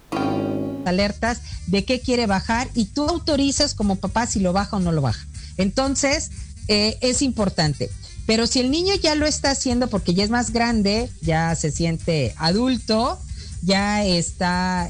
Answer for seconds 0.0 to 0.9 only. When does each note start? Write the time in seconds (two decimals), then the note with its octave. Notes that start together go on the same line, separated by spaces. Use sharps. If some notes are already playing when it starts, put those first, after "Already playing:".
0.12 G#1 C#4 E4 F4 G5